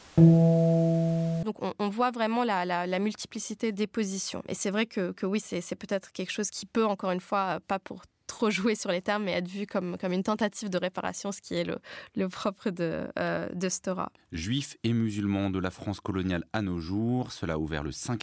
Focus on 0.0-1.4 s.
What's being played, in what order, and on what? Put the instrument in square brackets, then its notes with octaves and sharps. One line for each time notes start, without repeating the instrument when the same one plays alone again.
[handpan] E3